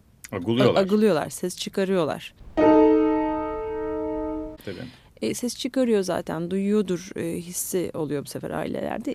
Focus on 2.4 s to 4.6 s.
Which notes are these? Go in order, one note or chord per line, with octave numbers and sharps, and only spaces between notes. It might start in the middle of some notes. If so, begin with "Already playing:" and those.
D#4 A4